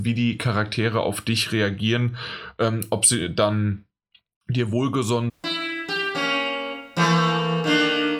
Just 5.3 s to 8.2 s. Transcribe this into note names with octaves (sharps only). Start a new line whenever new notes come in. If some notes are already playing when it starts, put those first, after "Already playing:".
E4
G4
A#3 C#4
E3 A3 A#3
D#3 A#3 D4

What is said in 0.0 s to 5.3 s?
wie die Charaktere auf dich reagieren, ähm, ob sie dann dir wohlgesonnen